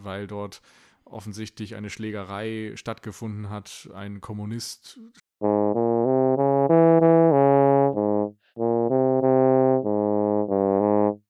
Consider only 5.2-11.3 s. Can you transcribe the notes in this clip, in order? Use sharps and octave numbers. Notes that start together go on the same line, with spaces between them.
G#2
A#2
C3
C#3
E3
E3
C#3
G#2
A#2
C3
C3
G#2
G2
G#2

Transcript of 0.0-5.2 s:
weil dort offensichtlich eine Schlägerei stattgefunden hat, ein Kommunist